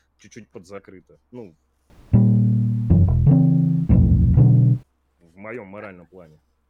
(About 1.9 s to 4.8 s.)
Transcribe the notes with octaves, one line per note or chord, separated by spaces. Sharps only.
A#2 G3
F1 F#2 E3
E1
C#3 E3 C4
D#1 B1 F2 A2
B2 D3 F3 F#3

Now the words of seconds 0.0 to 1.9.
чуть-чуть подзакрыта. Ну,